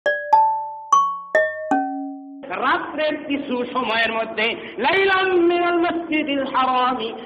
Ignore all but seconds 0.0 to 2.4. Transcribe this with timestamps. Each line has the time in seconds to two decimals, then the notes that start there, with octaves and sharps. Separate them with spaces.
0.06 D5
0.33 A5
0.92 C#6
1.35 D#5
1.71 C#4